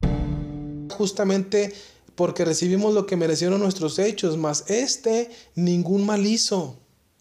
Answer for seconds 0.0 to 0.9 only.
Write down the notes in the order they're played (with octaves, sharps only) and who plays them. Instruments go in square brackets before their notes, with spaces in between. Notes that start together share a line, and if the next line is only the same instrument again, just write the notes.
[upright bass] D3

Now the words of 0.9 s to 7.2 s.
justamente porque recibimos lo que merecieron nuestros hechos, mas este ningún mal hizo.